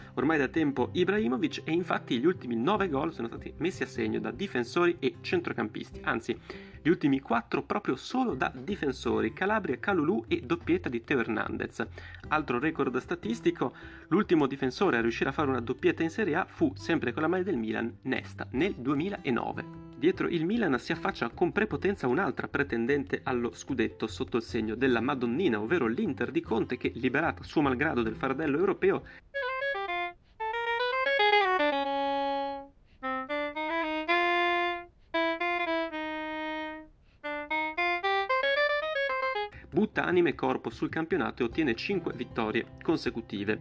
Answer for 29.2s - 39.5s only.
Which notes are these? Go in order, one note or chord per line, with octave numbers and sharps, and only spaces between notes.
C#5
B4
C5
C#5
G4
F4
A4
A#4
A#4
B4
C5
C#5
G#4
G#4
G4
F#4
D4
C#4
C#4
C4
D4
D#4
E4
D#4
F4
E4
F4
F4
E4
D#4
D4
D#4
F4
G4
C5
C#5
D5
D5
D#5
C#5
C5
C5
G#4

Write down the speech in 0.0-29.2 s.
ormai da tempo Ibrahimovic e infatti gli ultimi 9 gol sono stati messi a segno da difensori e centrocampisti, anzi gli ultimi 4 proprio solo da difensori, Calabria, Calulu e doppietta di Teo Hernandez. Altro record statistico, l'ultimo difensore a riuscire a fare una doppietta in Serie A fu, sempre con la maglia del Milan, Nesta, nel 2009. Dietro il Milan si affaccia con prepotenza un'altra pretendente allo scudetto sotto il segno della Madonnina, ovvero l'Inter di Conte che, liberata suo malgrado del fardello europeo,